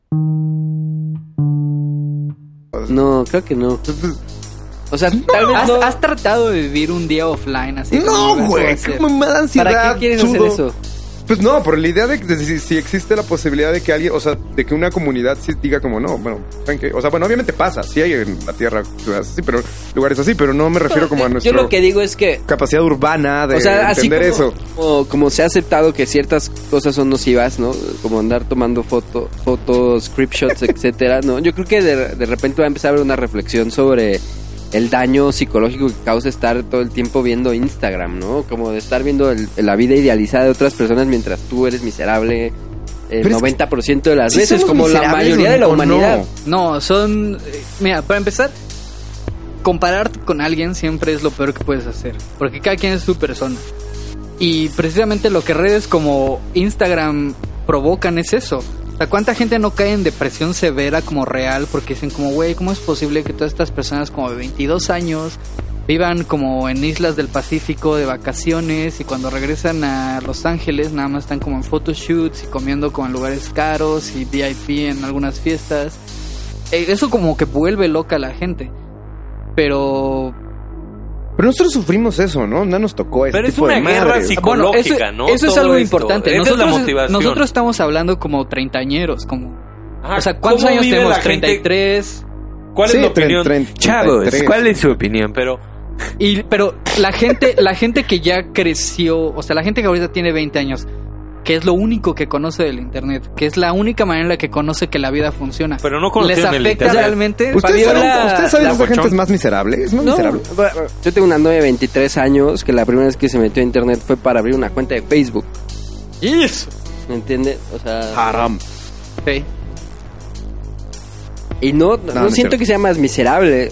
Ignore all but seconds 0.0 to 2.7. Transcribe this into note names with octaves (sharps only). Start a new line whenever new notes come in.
D#3
D3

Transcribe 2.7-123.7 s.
o sea. No, creo que no. O sea, tal vez ¿Has, no. has tratado de vivir un día offline así? No, güey, puedo hacer? ¿cómo me da ansiedad? ¿Para qué quieres hacer sudo? eso? Pues no, por la idea de, de si, si existe la posibilidad de que alguien, o sea, de que una comunidad sí diga como no, bueno, ¿saben qué? O sea, bueno, obviamente pasa, sí hay en la Tierra ciudades así, pero lugares así, pero no me refiero como a Yo nuestra lo que digo es que capacidad urbana de o sea, así entender como, eso. Como, como se ha aceptado que ciertas cosas son nocivas, ¿no? Como andar tomando foto, fotos, script shots, etcétera, ¿no? Yo creo que de, de repente va a empezar a haber una reflexión sobre el daño psicológico que causa estar todo el tiempo viendo Instagram, ¿no? Como de estar viendo el- la vida idealizada de otras personas mientras tú eres miserable el Pero es que 90% de las ¿Sí veces, como la mayoría de la o no? humanidad. No, son... eh, Mira, para empezar, compararte con alguien siempre es lo peor que puedes hacer. Porque cada quien es su persona. Y precisamente lo que redes como Instagram provocan es eso. Sea, ¿cuánta gente no cae en depresión severa como real? Porque dicen como, güey, ¿cómo es posible que todas estas personas como de 22 años vivan como en islas del Pacífico de vacaciones y cuando regresan a Los Ángeles nada más están como en photoshoots y comiendo como en lugares caros y VIP en algunas fiestas? Eh, Eso como que vuelve loca a la gente. Pero Pero nosotros sufrimos eso, ¿no? No nos tocó ese Pero es de una guerra madres. psico- bueno, eso, Psicológica, ¿no? eso es Todo algo esto. importante. Esa es la nosotros, motivación. nosotros estamos hablando como treintañeros, como... Ah, o sea, ¿cuántos ¿cómo años tenemos? gente? 33. ¿Cuál Sí, es la opinión? Chavos, 33. ¿cuál es su opinión? Pero Y, pero la gente, la gente que ya creció, o sea, la gente que ahorita tiene 20 años, que es lo único que conoce del internet, que es la única manera en la que conoce que la vida funciona. Pero no ¿Les el afecta internet. realmente? ¿Ustedes saben, Fabiola- ¿ustedes saben la esa gente es más miserable? ¿Es más No, miserable? yo tengo una novia de 23 años que la primera vez que se metió a internet fue para abrir una cuenta de Facebook. ¿Me entiendes? O sea, Haram. Sí. y no, no, no siento que sea más miserable.